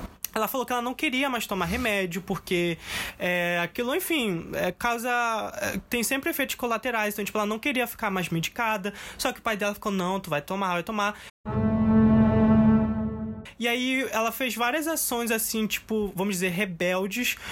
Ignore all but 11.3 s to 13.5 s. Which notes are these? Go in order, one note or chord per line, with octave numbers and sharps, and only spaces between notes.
F1 D2 G#2 A3